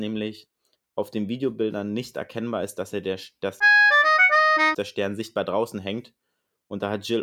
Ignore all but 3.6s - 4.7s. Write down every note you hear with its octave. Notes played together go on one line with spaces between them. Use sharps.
G#5
D5
D#5
F#5
D#5
D#4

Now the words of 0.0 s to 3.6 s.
nämlich auf den Videobildern nicht erkennbar ist, dass, er der, dass